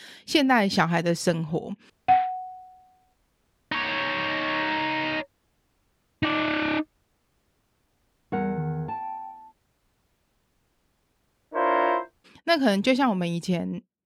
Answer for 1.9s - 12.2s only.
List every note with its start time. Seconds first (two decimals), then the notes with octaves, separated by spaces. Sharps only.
2.08 F#5
3.72 D#4 C#5
6.23 D#4 D5
8.32 E2 G3 A#4 F#5
8.58 D#3
8.88 G5 A5
11.54 D4 E4 F4 A#4 C5 C#5